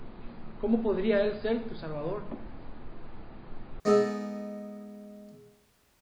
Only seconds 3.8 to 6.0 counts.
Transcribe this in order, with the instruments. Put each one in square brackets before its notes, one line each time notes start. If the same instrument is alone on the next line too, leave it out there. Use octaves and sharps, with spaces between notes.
[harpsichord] G#3 B3 D#4 G#4 A4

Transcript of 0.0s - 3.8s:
¿cómo podría Él ser tu Salvador?